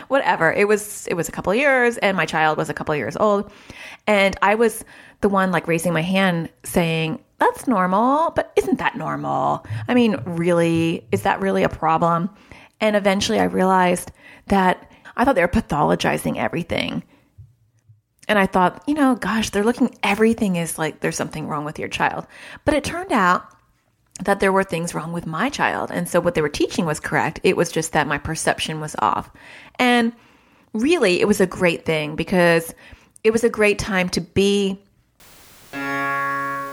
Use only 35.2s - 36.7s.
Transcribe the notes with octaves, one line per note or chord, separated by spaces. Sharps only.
C#3